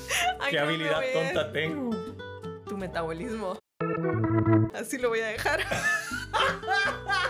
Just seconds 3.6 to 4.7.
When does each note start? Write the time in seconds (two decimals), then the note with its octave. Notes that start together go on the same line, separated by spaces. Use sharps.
3.81 E3 A4
3.97 E3
4.03 F#4
4.13 A2
4.24 E4
4.29 A2
4.45 A2 E4